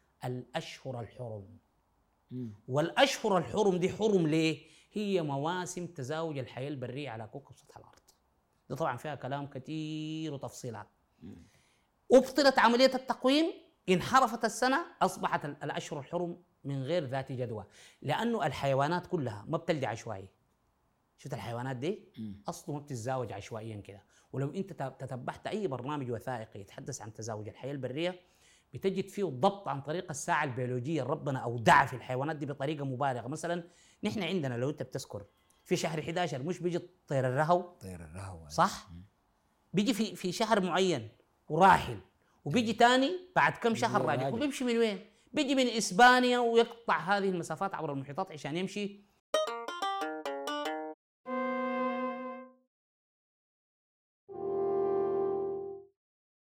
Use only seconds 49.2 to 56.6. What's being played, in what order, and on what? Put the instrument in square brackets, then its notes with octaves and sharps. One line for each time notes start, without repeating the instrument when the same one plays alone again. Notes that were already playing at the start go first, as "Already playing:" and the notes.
[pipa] D#5
A#3
F4
G4
D#3
C#3
D4
D#3
[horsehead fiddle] B3 C5
[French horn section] D#2 A2 F4 G4